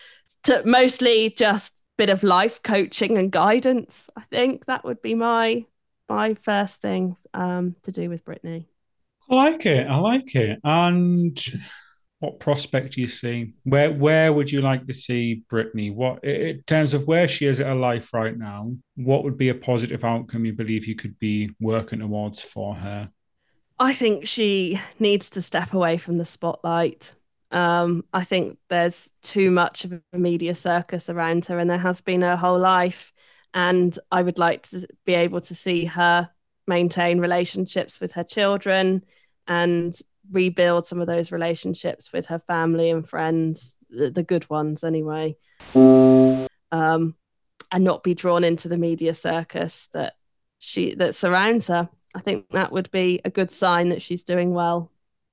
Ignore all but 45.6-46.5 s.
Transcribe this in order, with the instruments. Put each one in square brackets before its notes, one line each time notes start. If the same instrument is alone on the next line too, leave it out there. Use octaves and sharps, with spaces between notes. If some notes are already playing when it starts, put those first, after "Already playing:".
[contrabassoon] C3